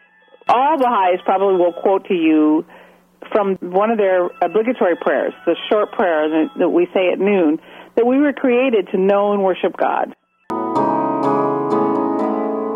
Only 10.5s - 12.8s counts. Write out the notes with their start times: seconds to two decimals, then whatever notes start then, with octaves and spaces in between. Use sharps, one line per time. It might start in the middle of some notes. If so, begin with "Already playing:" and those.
Already playing: A2 F#3 B3 F#4
10.75 C#3 E3 G#3 D#4
11.23 C#3 E3 G#3
11.70 A2 G#3 B3 C#4
11.95 D#4
12.19 A2 G#3 B3 E4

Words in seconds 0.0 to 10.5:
All Baha'is probably will quote to you from one of their obligatory prayers, the short prayer that, we say at noon, that we were created to know and worship God.